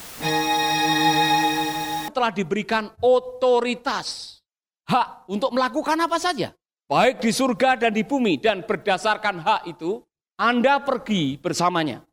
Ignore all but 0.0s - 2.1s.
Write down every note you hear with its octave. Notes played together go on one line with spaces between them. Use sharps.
D#3 G#5 A#6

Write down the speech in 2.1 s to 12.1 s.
telah diberikan otoritas, hak untuk melakukan apa saja, baik di surga dan di bumi. Dan berdasarkan hak itu, Anda pergi bersamanya,